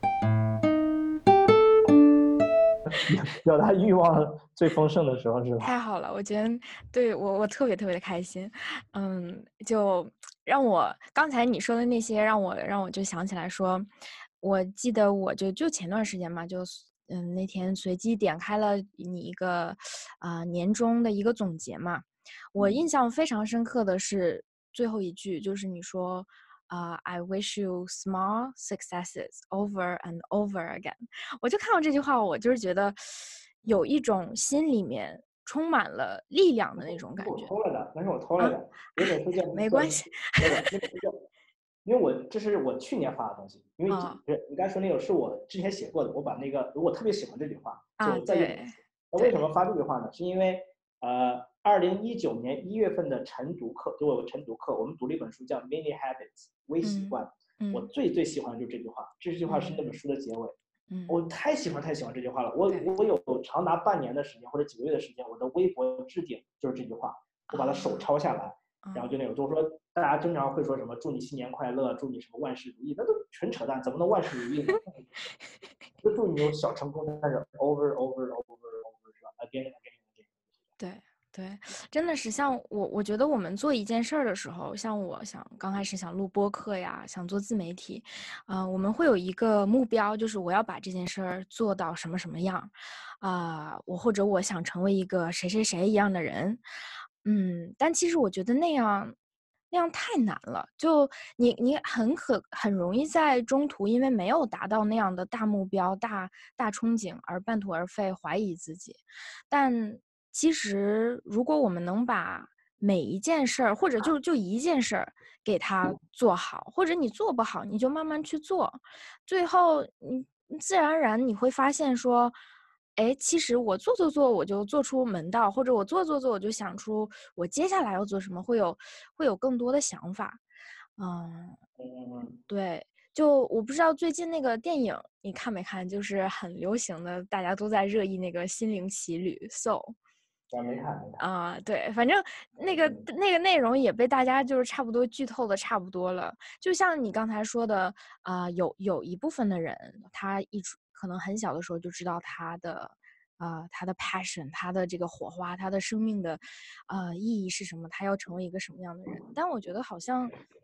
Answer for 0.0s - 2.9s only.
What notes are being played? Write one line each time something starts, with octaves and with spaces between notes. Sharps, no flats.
G5
A2
D#4
G4
A4
D4
E5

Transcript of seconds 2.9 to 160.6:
表达欲望最丰盛的时候，是吧？太好了，我觉得对我我特别特别的开心。嗯，就让我刚才你说的那些，让我让我就想起来说，我记得我就就前段时间嘛，就嗯那天随机点开了你一个啊年终的一个总结嘛，我印象非常深刻的是最后一句，就是你说。啊，I wish you small successes over and over again。我就看到这句话，我就是觉得有一种心里面充满了力量的那种感觉。我偷了的，那是我偷了的。有本书叫……没关系。因为我这是我去年发的东西，因为你刚才说那个是我之前写过的，我把那个我特别喜欢这句话，就在用。那为什么发这句话呢？是因为呃。二零一九年一月份的晨读课，就我个晨读课，我们读了一本书叫《Mini Habits》微习惯。我最最喜欢的就是这句话，这句话是那本书的结尾。我太喜欢太喜欢这句话了。我我有长达半年的时间或者几个月的时间，我的微博置顶就是这句话，我把它手抄下来，然后就那种就是说大家经常会说什么祝你新年快乐，祝你什么万事如意，那都纯扯淡，怎么能万事如意呢？就祝你有小成功，但是 over over over over 是吧？again again again。对。对，真的是像我，我觉得我们做一件事儿的时候，像我想刚开始想录播客呀，想做自媒体，啊，我们会有一个目标，就是我要把这件事儿做到什么什么样，啊，我或者我想成为一个谁谁谁一样的人，嗯，但其实我觉得那样那样太难了，就你你很可很容易在中途因为没有达到那样的大目标、大大憧憬而半途而废，怀疑自己，但。其实，如果我们能把每一件事儿，或者就就一件事儿给它做好，或者你做不好，你就慢慢去做，最后你自然而然你会发现说，哎，其实我做做做，我就做出门道，或者我做做做，我就想出我接下来要做什么，会有会有更多的想法。嗯，对，就我不知道最近那个电影你看没看，就是很流行的，大家都在热议那个《心灵奇旅》，So。没看啊，对，反正那个那个内容也被大家就是差不多剧透的差不多了。就像你刚才说的啊，有有一部分的人，他一出可能很小的时候就知道他的 啊他的 passion，他的这个火花，他的生命的 呃意义是什么，他要成为一个什么样的人。但我觉得好像